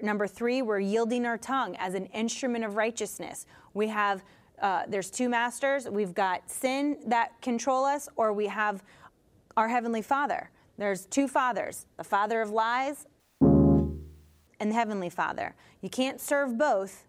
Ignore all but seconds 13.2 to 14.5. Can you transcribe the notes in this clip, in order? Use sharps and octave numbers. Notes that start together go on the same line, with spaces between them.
D#2 C#3 G#3 C#4 F4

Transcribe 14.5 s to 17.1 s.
and the heavenly father. You can't serve both,